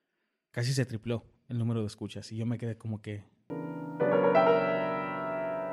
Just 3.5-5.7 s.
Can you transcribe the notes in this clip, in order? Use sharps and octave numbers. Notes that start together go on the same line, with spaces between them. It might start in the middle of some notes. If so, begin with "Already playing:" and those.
Already playing: C#3 E3 B3 D4 A#4
C#3 F#3 B3 D4 B4 D5
A#4 C#5
A#4 C#5
E5 G5
A#4